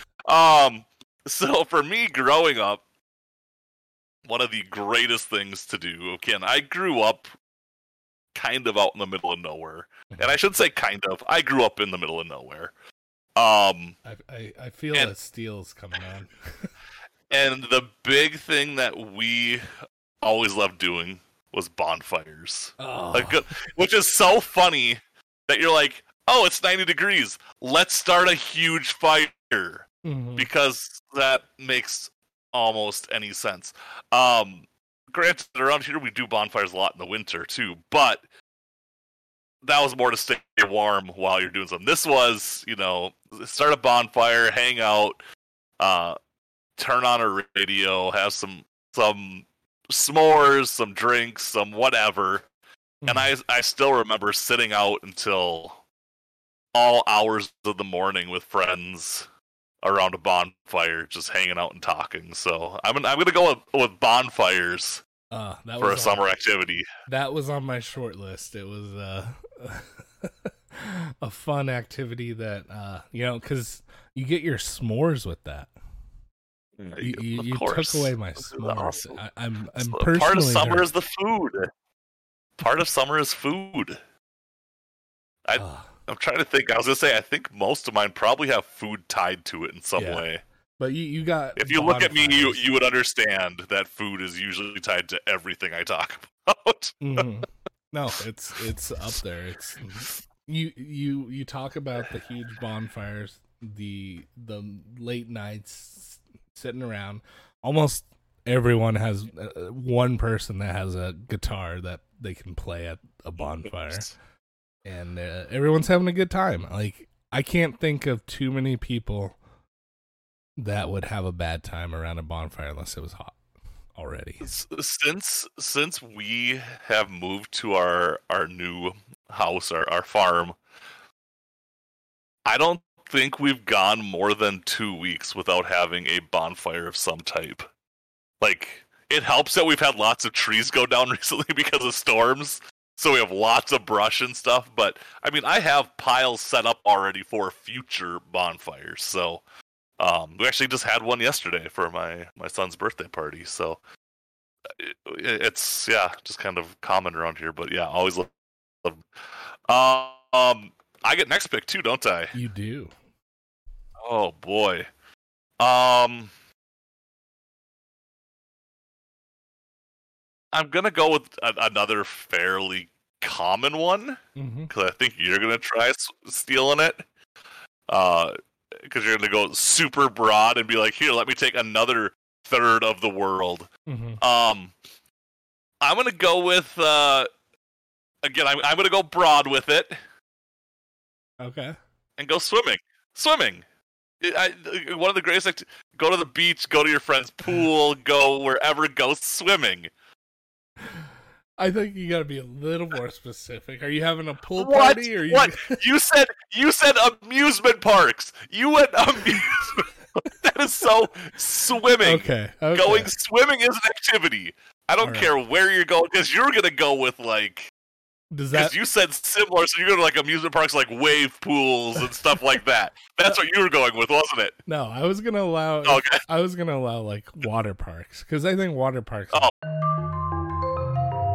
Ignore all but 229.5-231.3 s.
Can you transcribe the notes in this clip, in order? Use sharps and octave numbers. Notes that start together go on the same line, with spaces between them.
D#3
D6
F2
C6
E2
C6
C5
C3
F5
G2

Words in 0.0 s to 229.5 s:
Um so for me growing up, one of the greatest things to do, again, I grew up kind of out in the middle of nowhere. And I should say kind of. I grew up in the middle of nowhere. Um I I, I feel And- a steel's coming on. And the big thing that we always loved doing was bonfires. Oh, Like, which is so funny that you're like, oh, it's 90 degrees. Let's start a huge fire mhm. because that makes almost any sense. Um, granted, around here we do bonfires a lot in the winter too, but that was more to stay warm while you're doing something. This was, you know, start a bonfire, hang out, uh, turn on a radio, have some some s'mores, some drinks, some whatever. And I I still remember sitting out until all hours of the morning with friends around a bonfire, just hanging out and talking. So I'm I'm gonna go with, with bonfires uh, that for a was summer activity. that was on my short list. It was uh a fun activity that uh you know because you get your s'mores with that. You, you, Of you took away my This s'mores. awesome. I, I'm I'm So personally part of summer hurt. is the food. Part of summer is food. I- Ah, I'm trying to think. I was gonna say I think most of mine probably have food tied to it in some Yeah. way. but you you got If you look at me, you you would understand that food is usually tied to everything I talk about. Mhm. No, it's it's up there. It's you you you talk about the huge bonfires, the the late nights sitting around. Almost everyone has uh, one person that has a guitar that they can play at a bonfire, and uh, everyone's having a good time. Like I can't think of too many people that would have a bad time around a bonfire unless it was hot already. Since since we have moved to our our new house our, our farm i don't think we've gone more than two weeks without having a bonfire of some type like it helps that we've had lots of trees go down recently because of storms. So we have lots of brush and stuff. But I mean, I have piles set up already for future bonfires. So um, we actually just had one yesterday for my my son's birthday party. So it, it's yeah, just kind of common around here. But yeah, always love. love. Um, I get next pick too, don't I? You do. Oh boy. Um I'm gonna go with a- another fairly common one Mm-hmm. because I think you're gonna try s- stealing it. Uh, because you're gonna go super broad and be like, "Here, let me take another third of the world." Mm-hmm. Um, I'm gonna go with uh, again. I'm I'm gonna go broad with it Okay. and go swimming. Swimming. I, I- one of the greatest. Act- go to the beach. Go to your friend's pool. Go wherever. Go swimming. I think you got to be a little more specific. Are you having a pool What? party or you? What? You said you said amusement parks. You went amusement. that is so swimming. Okay. okay. Going swimming is an activity. I don't right. care where you're going because you're gonna go with like Does because that? you said similar, so you go to like amusement parks like wave pools and stuff like that. That's what you were going with, wasn't it? No, I was gonna allow. Okay. I was gonna allow like water parks because I think water parks and Oh.